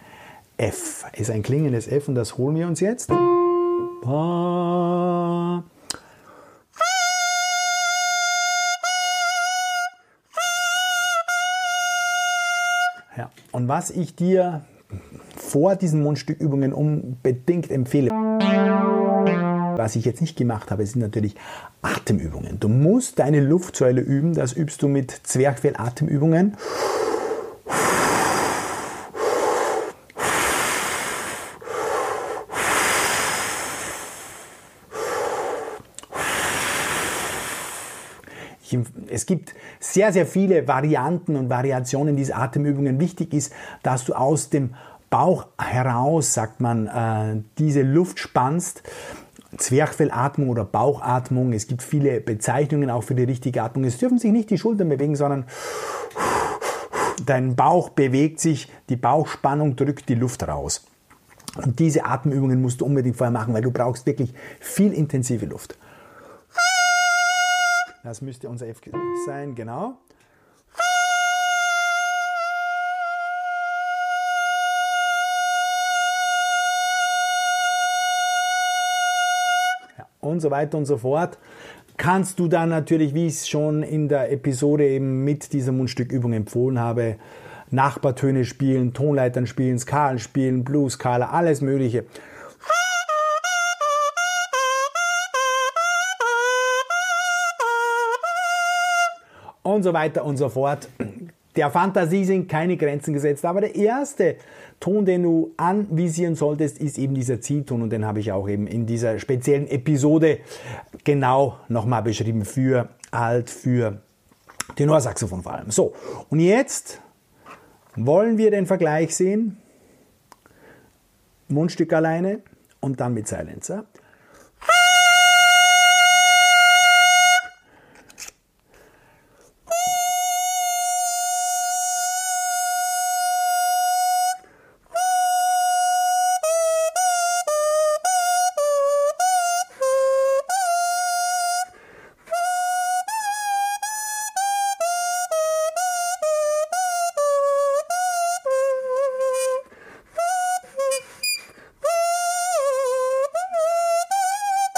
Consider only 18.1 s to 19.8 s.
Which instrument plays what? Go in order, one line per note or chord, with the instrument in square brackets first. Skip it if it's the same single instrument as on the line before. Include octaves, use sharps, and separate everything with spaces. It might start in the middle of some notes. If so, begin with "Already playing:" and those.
Already playing: [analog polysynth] A3
G3
F3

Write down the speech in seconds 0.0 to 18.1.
F. Ist ein klingendes F und das holen wir uns jetzt. Pa Ja. Und was ich dir vor diesen Mundstückübungen unbedingt empfehle,